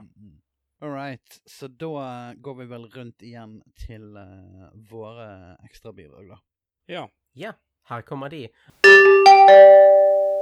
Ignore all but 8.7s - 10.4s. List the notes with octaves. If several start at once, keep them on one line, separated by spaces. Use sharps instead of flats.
G4 A6
G4
G5
D5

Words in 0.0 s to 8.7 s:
Mm, All right. Så da går vi vel rundt igjen til uh, våre ekstrabidrag, da. Ja. Ja, her kommer de.